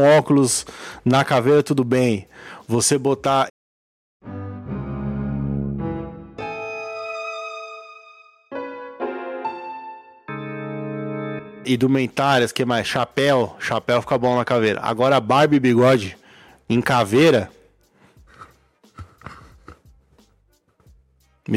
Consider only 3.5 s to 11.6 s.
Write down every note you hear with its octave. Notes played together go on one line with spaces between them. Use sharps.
G2 B3
C#2 C3 G3 G#3
B1 F#2 E3
A4 E5 G5 G#5 D#6
C#4 B4
C4 F4 F#4 G#4 A#4 C5
A5
C#3 G#3 D#4 A4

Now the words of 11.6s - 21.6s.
indumentárias, que mais? Chapéu. Chapéu fica bom na caveira. Agora, barba e bigode em caveira. Me